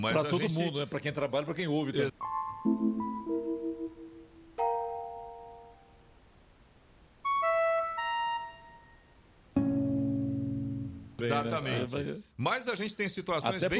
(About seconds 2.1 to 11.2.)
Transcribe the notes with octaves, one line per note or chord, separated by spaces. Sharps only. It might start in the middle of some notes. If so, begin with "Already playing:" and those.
A5 C6 C#6
A3 C4 E4
B5
E4 A#4
A#4 F5 G5 A#5
C#6
E5
A#5
F1 A#1 A2 C#4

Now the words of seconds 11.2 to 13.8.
né? Exatamente. Mas a gente tem situações Até bem.